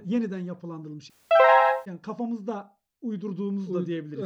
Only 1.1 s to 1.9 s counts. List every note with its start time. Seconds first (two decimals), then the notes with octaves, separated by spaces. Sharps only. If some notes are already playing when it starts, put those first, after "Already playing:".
1.31 E5
1.35 G5
1.40 C5
1.44 A#5
1.48 G#5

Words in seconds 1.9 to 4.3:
Yani kafamızda uydurduğumuz da diyebiliriz.